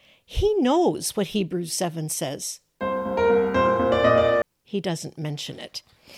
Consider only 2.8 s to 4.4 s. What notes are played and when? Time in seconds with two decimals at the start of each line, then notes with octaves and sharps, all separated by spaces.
2.81 C2 C5
3.06 C2
3.17 A#4
3.30 C2
3.54 A#2 C5
3.79 A#2
3.92 D5
4.04 A#2 D#5
4.18 D5